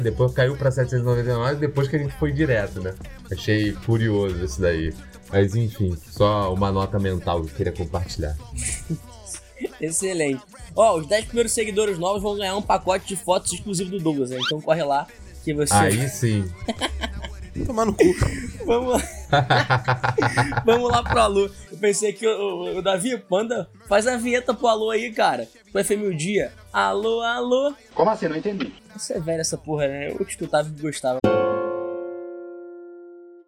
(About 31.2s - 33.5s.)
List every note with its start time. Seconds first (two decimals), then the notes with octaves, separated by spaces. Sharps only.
31.24 F4 A4 C5 C#5 F5 F#5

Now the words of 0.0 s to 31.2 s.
Depois caiu pra 799, depois que a gente foi direto, né? Achei curioso isso daí. Mas enfim, só uma nota mental que eu queria compartilhar. Excelente. Ó, os 10 primeiros seguidores novos vão ganhar um pacote de fotos exclusivo do Douglas, né? Então corre lá que você. Aí sim. Tomar no cu. Vamos lá. Vamos lá pro alô. Eu pensei que o, o, o Davi, manda, faz a vinheta pro alô aí, cara. Pro FM o dia. Alô, alô. Como assim? Não entendi. Essa é velha essa porra, né? Eu escutava e gostava.